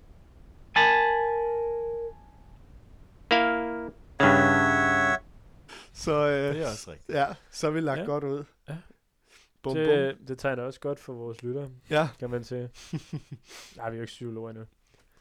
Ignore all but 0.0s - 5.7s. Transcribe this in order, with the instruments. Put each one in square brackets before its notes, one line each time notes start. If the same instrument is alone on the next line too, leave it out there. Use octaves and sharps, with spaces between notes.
[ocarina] A#4 [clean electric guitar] G#5 A5 B5
[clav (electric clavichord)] A#3 E4 F5
[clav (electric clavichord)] G2 C#3 [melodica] C#5 E5 F#5